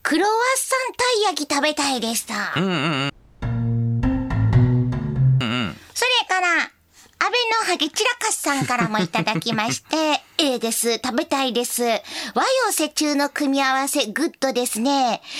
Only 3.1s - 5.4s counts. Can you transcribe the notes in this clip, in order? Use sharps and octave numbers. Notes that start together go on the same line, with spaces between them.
A#2
C4
A1
B2
D2
C3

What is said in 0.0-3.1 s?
クロワッサンたい焼き食べたいでした。うんうんうんう